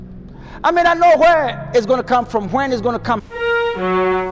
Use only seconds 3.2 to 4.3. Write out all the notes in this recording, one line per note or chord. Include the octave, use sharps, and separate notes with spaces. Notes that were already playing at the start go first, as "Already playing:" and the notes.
A#4
F#3